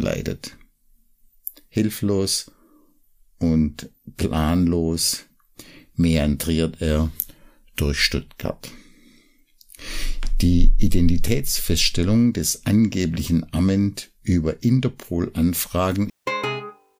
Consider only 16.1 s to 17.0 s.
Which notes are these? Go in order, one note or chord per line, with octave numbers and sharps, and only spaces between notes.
G#3 C5
C3 G#4